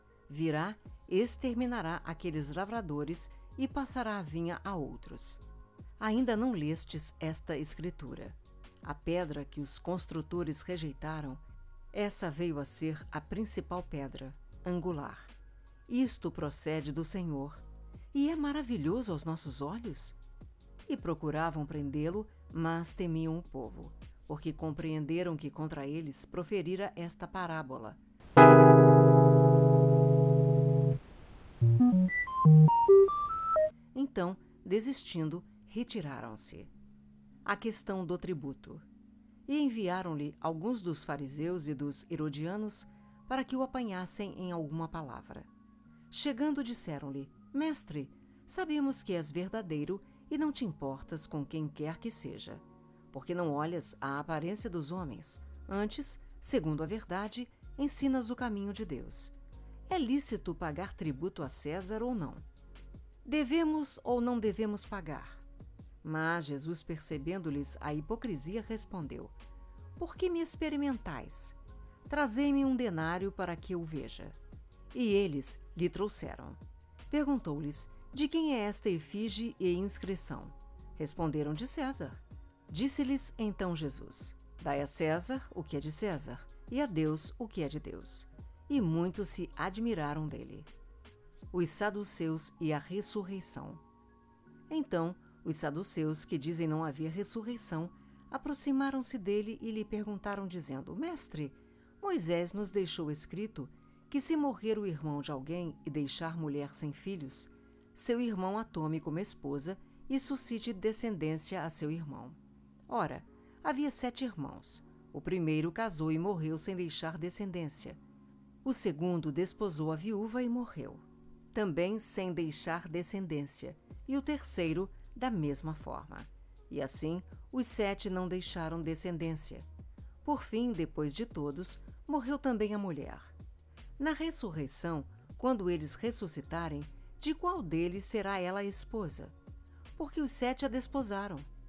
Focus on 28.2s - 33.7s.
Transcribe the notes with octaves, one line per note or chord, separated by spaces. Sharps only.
C3 D#3 G#4 B4 E5 G#5
A#2
B3
F#3
B6
C6
D#3
A#5
G4
D6
E6
D#5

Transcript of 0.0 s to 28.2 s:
Virá, exterminará aqueles lavradores e passará a vinha a outros. Ainda não lestes esta escritura. A pedra que os construtores rejeitaram, essa veio a ser a principal pedra, angular. Isto procede do Senhor, e é maravilhoso aos nossos olhos. E procuravam prendê-lo, mas temiam o povo, porque compreenderam que contra eles proferira esta parábola.